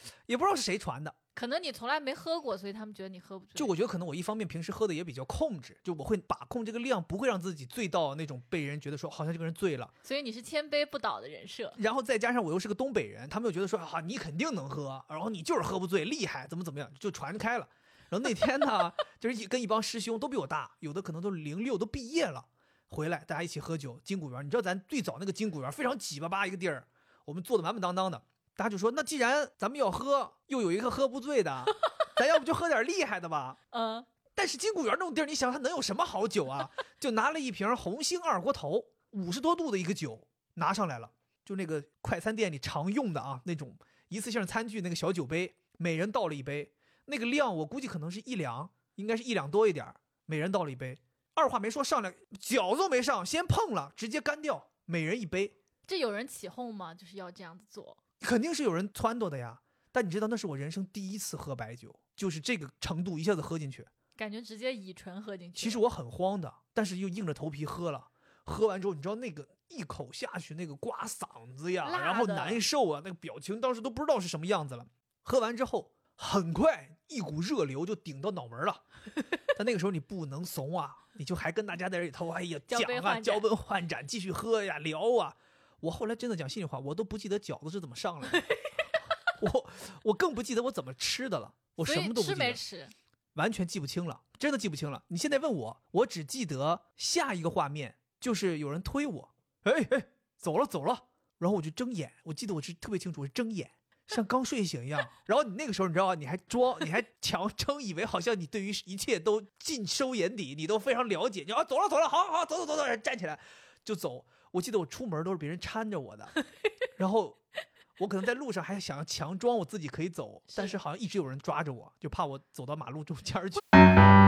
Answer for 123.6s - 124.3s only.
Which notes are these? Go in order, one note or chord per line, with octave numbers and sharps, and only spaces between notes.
F#2
G2